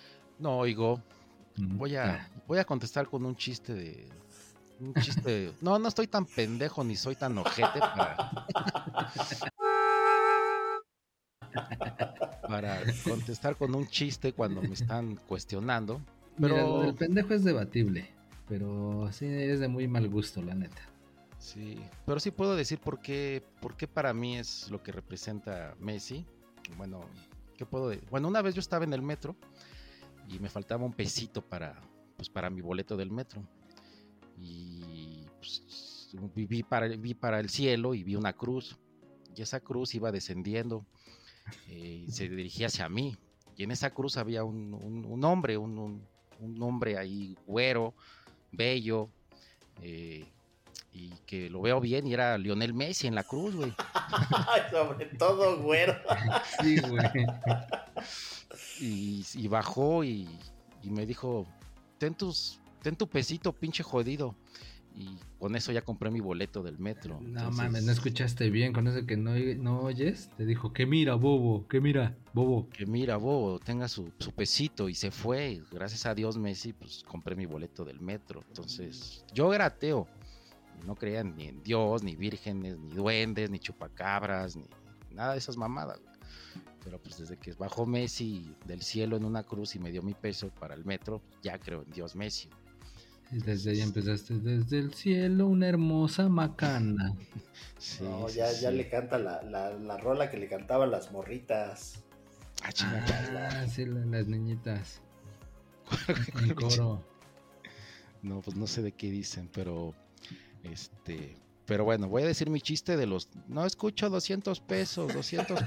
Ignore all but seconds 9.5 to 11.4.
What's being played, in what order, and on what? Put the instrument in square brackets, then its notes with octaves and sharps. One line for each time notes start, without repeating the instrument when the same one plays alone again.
[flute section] G4 A4 G#5 E6